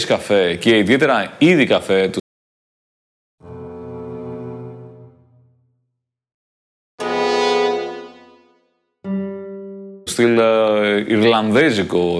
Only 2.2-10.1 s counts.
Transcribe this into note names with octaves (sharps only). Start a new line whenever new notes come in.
F2 B2
F2 G#3 B3
G3